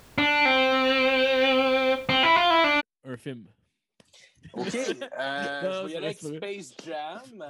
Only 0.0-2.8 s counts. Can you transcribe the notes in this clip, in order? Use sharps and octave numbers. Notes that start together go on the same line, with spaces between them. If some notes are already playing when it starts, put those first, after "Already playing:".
D4
C4
C4
E4
F4
E4
D4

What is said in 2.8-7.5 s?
Un film. Ok, euh, je vais y aller avec Space Jam.